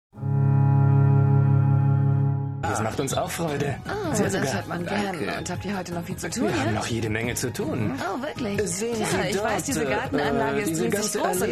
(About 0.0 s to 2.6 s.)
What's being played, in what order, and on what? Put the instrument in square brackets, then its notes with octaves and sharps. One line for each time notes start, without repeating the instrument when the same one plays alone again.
[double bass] G#2 C#3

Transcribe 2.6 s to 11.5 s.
Es macht uns auch Freude. Oh, Sehr das sogar. hört man gern. Danke. Und habt ihr heute noch viel zu tun, Wir haben ja? noch jede Menge zu tun. Oh, wirklich? Sehen Tja, Sie ich dort, weiß, diese äh, Gartenanlage ist diese riesig ganze groß und